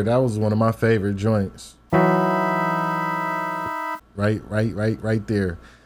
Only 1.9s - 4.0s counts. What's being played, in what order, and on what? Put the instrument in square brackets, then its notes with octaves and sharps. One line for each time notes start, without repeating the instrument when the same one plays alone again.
[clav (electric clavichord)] E3 F#3 F#4 [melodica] D#4 E5 B5